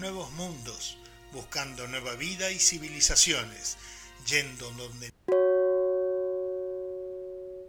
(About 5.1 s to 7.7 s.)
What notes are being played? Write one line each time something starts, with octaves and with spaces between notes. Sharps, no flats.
F#4 C#5